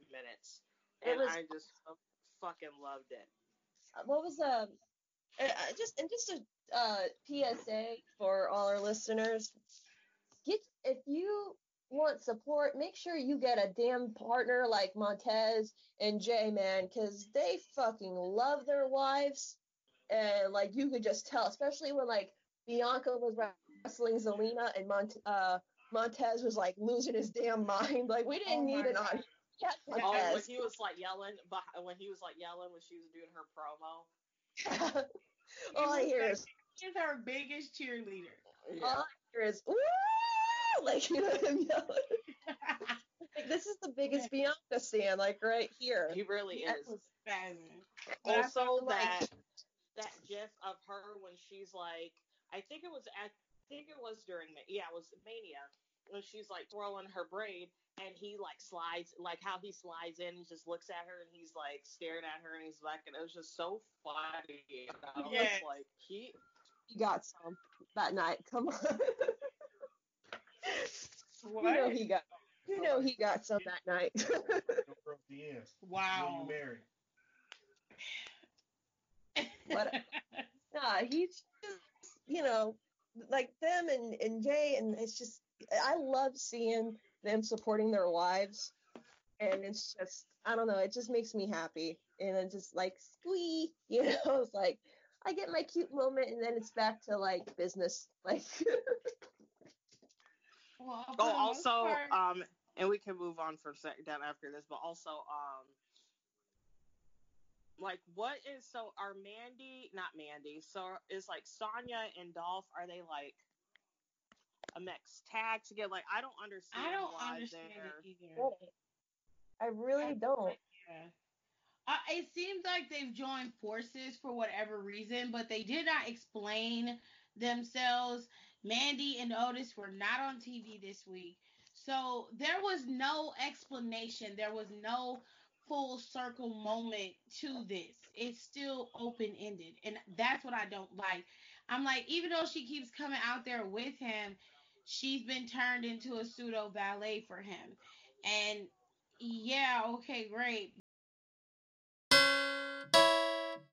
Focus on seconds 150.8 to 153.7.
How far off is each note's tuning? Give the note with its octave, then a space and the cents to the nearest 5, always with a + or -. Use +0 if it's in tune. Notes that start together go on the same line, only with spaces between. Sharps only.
C#4 +0 C5 -45 C6 +0
E4 +0 C#5 +0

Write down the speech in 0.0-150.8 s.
minutes, and was- I just fucking loved it. Uh, what was um uh, uh, just and just a uh, PSA for all our listeners. Get if you want support, make sure you get a damn partner like Montez and Jay, man, because they fucking love their wives, and like you could just tell, especially when like Bianca was wrestling Zelina and Mont uh Montez was like losing his damn mind. Like we didn't Oh need on. God. Yeah, Oh, when he was like yelling, but when he was like yelling when she was doing her promo. all I hear is She's our biggest cheerleader. all I hear is ooh, like you know him yelling. Like, this is the biggest Bianca stand, like right here. He really That is. was spazzing. Also, felt like- that that gif of her when she's like, I think it was at, I think it was during, Ma- yeah, it was Mania when she's like twirling her braid and he like slides, like how he slides in, he just looks at her and he's like staring at her and he's like, and it was just so funny. And I was Yes. like, he, You got some that night. Come on. You know he got. You know he got some that night. No girl at the end. When Wow. you married. But- nah, he's just, you know, like them and, and Jay, and it's just, I love seeing them supporting their wives. And it's just, I don't know, it just makes me happy. And it's just like, squee, you know, it's like, I get my cute moment, and then it's back to like business. Like, well, Oh, also, um, and we can move on for a second down after this, but also, um, like, what is so? Are Mandy not Mandy? So is like Sonya and Dolph? Are they like a mixed tag together? Like, I don't understand. I don't why understand it either. I really don't. Yeah. Uh, it seems like they've joined forces for whatever reason, but they did not explain themselves. Mandy and Otis were not on TV this week. So there was no explanation. There was no full circle moment to this. It's still open ended. And that's what I don't like. I'm like, even though she keeps coming out there with him, she's been turned into a pseudo valet for him. And yeah, okay, great,